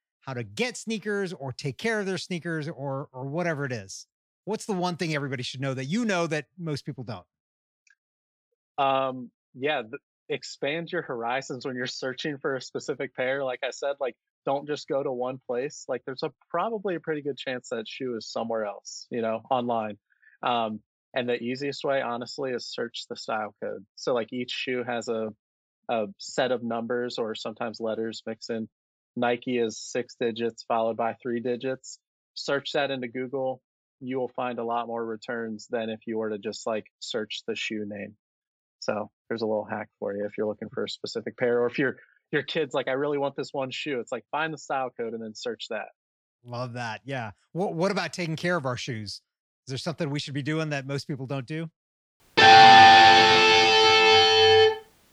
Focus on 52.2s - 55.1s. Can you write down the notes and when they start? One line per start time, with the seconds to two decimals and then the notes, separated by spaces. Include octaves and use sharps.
52.39 A4 G5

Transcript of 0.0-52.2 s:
how to get sneakers or take care of their sneakers or or whatever it is? What's the one thing everybody should know that you know that most people don't? Um yeah the, expand your horizons when you're searching for a specific pair like i said like don't just go to one place. Like there's a probably a pretty good chance that shoe is somewhere else you know online. Um, and the easiest way, honestly, is search the style code. So like each shoe has a, a set of numbers or sometimes letters mixed in. Nike is six digits followed by three digits. Search that into Google. You will find a lot more returns than if you were to just like search the shoe name. So there's a little hack for you if you're looking for a specific pair or if your your kid's like, I really want this one shoe. It's like find the style code and then search that. Love that. Yeah. What what about taking care of our shoes? Is there something we should be doing that most people don't do?